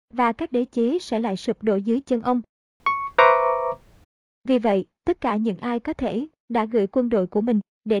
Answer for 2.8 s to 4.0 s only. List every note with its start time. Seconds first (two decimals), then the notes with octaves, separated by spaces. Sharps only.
2.86 C#6
3.18 B4 C5 E5 A#5 C#6 D6